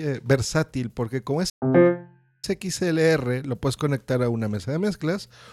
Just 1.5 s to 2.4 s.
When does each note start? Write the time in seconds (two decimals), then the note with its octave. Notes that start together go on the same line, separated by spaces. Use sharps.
1.62 C3
1.74 F3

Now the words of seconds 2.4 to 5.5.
XLR, lo puedes conectar a una mesa de mezclas,